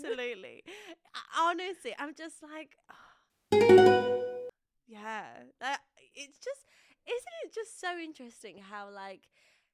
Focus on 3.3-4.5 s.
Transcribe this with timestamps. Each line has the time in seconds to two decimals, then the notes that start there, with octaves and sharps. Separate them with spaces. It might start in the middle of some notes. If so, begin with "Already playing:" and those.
3.52 G#4
3.61 A#4
3.69 F#4
3.78 F#5
3.86 B4